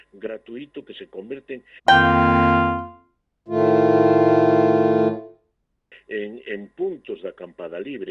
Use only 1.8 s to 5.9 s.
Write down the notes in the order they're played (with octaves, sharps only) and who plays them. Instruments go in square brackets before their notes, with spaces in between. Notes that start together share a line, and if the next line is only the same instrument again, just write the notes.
[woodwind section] F2 D#3 A#3 [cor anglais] F4 [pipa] G5
[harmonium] A2 D#3 A3 F4